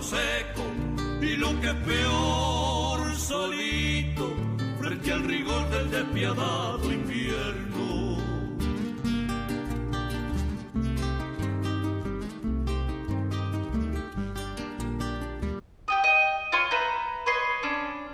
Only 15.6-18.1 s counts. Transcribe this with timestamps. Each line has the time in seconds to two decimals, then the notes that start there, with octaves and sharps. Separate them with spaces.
15.88 G4 G5 D#6
16.04 D#5 G5
16.52 F4 C#5 C6
16.71 B4 E5 A#5 G6
17.26 B4 C#5 D#5 C6
17.63 C#4 D4